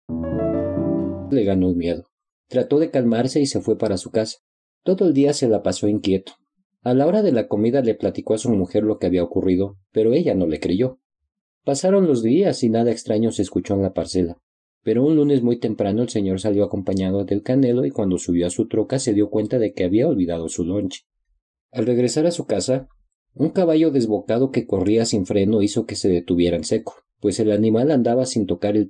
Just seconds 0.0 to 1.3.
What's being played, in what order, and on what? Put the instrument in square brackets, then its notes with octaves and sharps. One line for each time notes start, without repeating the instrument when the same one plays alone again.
[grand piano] E2
C#5
C#3 E3 A3
E5
F#2 D5
C#3 E3 G3
F#2